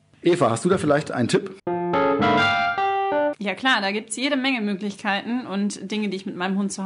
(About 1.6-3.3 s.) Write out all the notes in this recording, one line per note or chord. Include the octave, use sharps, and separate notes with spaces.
F3
C#4 G#4 A4
G#2 D3 A#3 E5 F5 B5
F5 G5 D6 F6
G4
D4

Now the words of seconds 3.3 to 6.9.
Ja klar, da gibt's jede Menge Möglichkeiten und Dinge, die ich mit meinem Hund zu